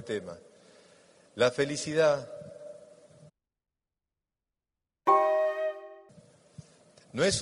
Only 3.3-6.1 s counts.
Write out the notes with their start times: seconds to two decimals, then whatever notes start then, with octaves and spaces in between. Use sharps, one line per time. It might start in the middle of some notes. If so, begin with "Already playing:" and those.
5.07 F4 G4 D#5 G5